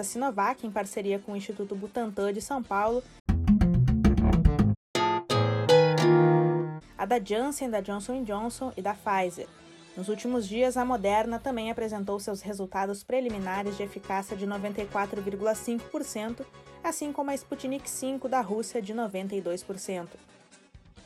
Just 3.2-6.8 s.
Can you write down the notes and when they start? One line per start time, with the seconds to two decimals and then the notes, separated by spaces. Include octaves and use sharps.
3.29 E2
3.47 G#3
3.61 F3
3.74 B2
3.88 D2
4.04 C#2
4.17 D1
4.33 E3
4.45 D3
4.59 G#1
4.95 A2 F3 G#4
5.30 E2 A2 G#4 C5
5.69 D#3 B4 G#5
5.98 E3 A#3 F4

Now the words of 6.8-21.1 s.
a da Janssen, da Johnson Johnson e da Pfizer. Nos últimos dias, a Moderna também apresentou seus resultados preliminares de eficácia de 94,5%, assim como a Sputnik V da Rússia de 92%.